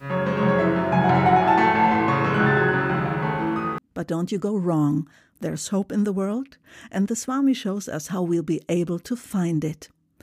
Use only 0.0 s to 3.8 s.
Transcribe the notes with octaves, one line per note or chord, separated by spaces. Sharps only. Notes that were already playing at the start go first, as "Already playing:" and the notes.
Already playing: C#3
F#2 C#5
G#3 C5
C#5
F#1
C#5
E3 E5
F#2
F#1 G#5
F#5
F#1
E5
F#3 F#5
G#5
A2
A5
A3 A5
A1
E3 C6
C#3 C#6
G#3 E6
F#6
C#2
A6
F#3 G#6
F#6
C#3
E6
D#2 F#6
D#2
A3
E3
D#6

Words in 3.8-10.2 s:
But don't you go wrong. There's hope in the world, and the Swami shows us how we'll be able to find it.